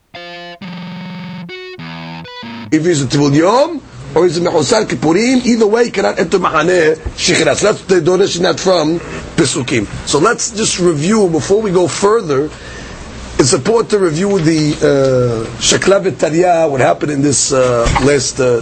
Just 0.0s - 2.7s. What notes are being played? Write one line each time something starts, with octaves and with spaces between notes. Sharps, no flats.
C5 F5
F3 G3
F#4
E2
B4 B5
G#2 A#3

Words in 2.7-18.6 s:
If he's a tevul yom, or is it Mehusar Kippurim? Either way, he cannot enter Mahaneh Shekhinah. So that's the donation from Pesukim. So let's just review, before we go further, it's important to review the uh, Sheklavet Tarya, what happened in this uh, last uh,